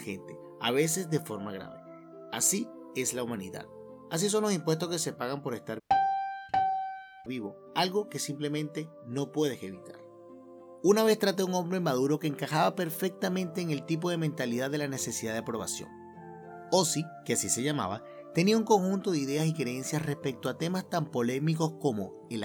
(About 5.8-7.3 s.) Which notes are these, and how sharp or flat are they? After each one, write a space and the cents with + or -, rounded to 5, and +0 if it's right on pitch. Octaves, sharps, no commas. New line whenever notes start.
G5 -10
G5 -40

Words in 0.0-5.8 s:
gente, a veces de forma grave. Así es la humanidad. Así son los impuestos que se pagan por estar